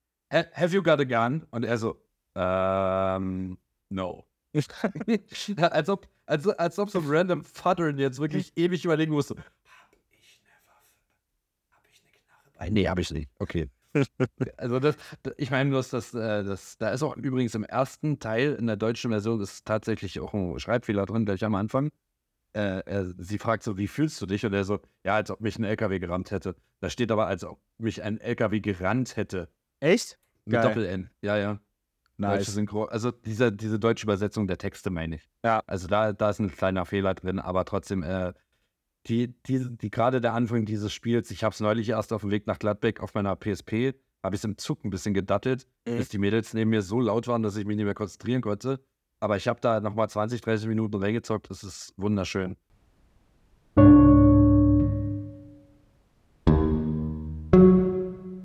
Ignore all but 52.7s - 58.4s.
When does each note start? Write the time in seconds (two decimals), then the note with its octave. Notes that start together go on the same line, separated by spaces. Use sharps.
53.77 C2 G#2 D4 C#5
56.47 D#2
57.53 F#3